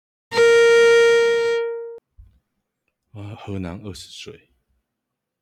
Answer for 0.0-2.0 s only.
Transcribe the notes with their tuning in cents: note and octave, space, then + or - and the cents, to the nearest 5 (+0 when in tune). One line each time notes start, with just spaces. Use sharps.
A#4 +0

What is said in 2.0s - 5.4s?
啊，河南二十岁。